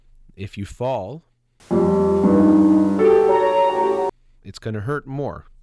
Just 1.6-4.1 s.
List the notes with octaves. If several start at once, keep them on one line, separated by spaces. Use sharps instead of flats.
F2 G3
G2 D#4
F#4 G4 A4
C#5 A#5
A1 F#4 G4